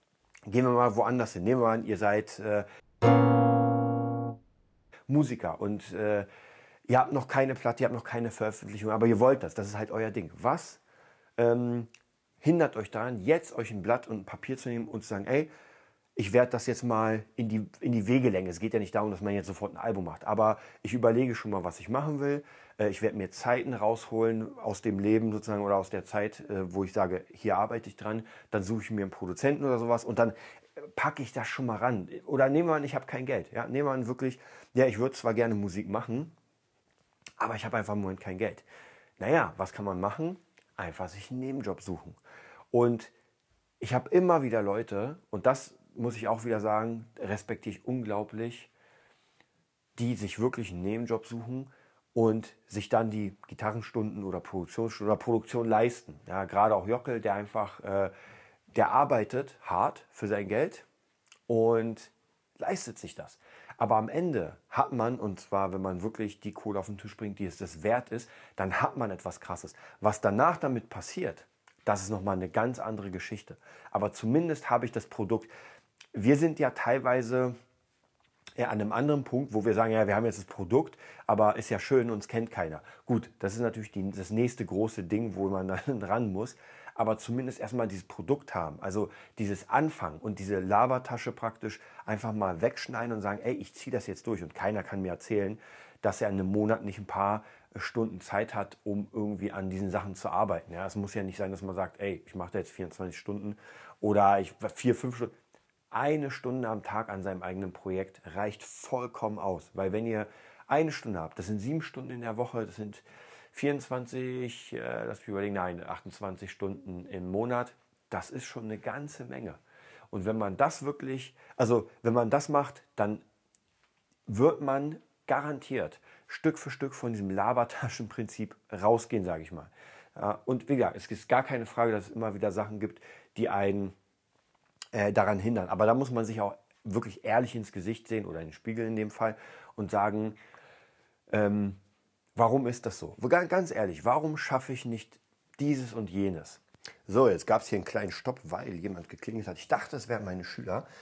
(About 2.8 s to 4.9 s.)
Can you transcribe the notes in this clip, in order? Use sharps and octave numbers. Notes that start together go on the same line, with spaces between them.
A#2 A#3 B3 C#4 F5